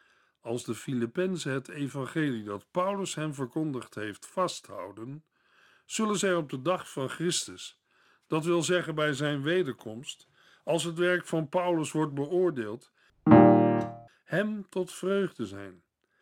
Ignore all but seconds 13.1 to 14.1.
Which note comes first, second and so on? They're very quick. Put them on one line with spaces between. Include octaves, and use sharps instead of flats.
D#3 A#2 G3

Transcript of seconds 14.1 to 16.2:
hem tot vreugde zijn.